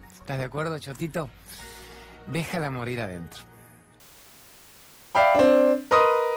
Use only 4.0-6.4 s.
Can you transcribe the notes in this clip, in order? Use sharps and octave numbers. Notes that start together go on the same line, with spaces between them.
D5 E5 F5 G5 B5
C4 D4
A#4 B4 D#5 C6 D#6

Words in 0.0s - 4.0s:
¿Estás de acuerdo, Chotito? Déjala morir adentro.